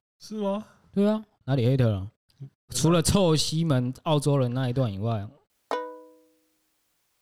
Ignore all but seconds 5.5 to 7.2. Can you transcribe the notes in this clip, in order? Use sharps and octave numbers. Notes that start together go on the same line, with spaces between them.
D#4 B4